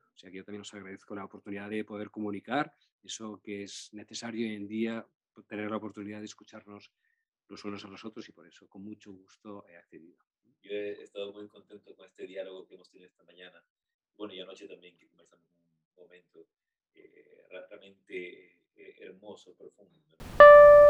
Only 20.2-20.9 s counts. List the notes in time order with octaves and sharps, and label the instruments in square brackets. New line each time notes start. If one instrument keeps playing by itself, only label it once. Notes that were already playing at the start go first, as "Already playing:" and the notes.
[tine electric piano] D5